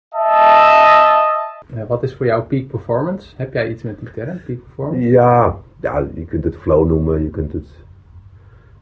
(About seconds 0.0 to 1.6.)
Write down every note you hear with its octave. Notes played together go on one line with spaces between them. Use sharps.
D#5 E5 A5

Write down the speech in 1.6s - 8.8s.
wat is voor jou peak performance? Heb jij iets met die term, peak performance? Ja, ja, je kunt het flow noemen, je kunt het...